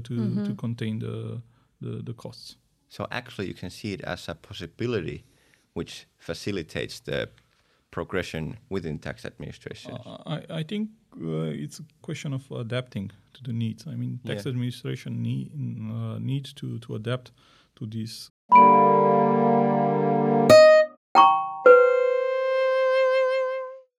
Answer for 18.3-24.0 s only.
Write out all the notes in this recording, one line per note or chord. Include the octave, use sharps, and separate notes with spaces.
D3 G3 A#3 B5 D7
D#5
G5 A#5 C#6
B4 C5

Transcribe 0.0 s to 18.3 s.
to, to contain the, the the costs. So actually, you can see it as a possibility, which facilitates the progression within tax administration. Uh, I, I think uh, it's a question of adapting to the needs. I mean, tax Yeah. administration need, uh, needs to, to adapt to this